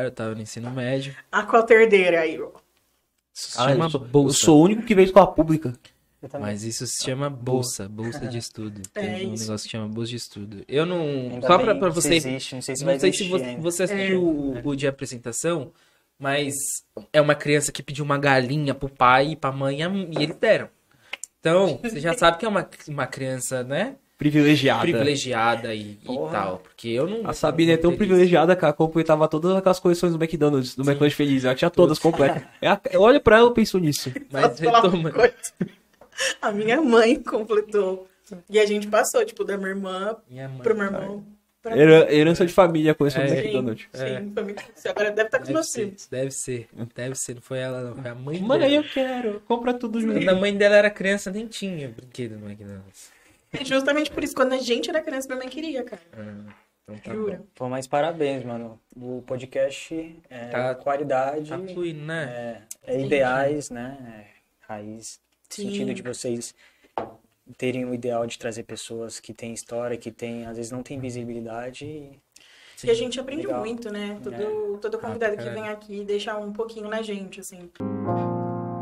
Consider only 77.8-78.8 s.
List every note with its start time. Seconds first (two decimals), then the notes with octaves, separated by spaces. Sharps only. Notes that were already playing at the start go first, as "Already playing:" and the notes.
Already playing: G#2 G3 C4
78.05 A#2 F3